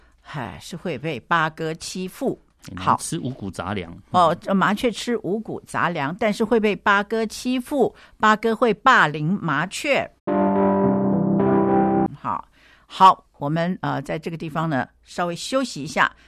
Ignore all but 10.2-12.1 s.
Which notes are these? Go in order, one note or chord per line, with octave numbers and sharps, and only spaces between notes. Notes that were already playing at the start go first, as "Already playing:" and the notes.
G3 D4 F4
G3
C3
E3
C3 E4 G4
C4